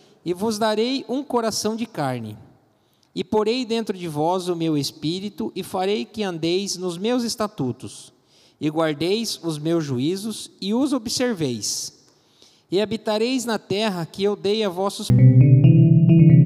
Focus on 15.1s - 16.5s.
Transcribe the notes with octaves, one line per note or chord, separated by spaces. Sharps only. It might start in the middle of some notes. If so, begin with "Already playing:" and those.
Already playing: B2 G3
C3
D3
E3
E3
D3
C3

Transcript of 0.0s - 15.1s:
e vos darei um coração de carne. E porei dentro de vós o meu espírito, e farei que andeis nos meus estatutos, e guardeis os meus juízos, e os observeis. E habitareis na terra que eu dei a vossos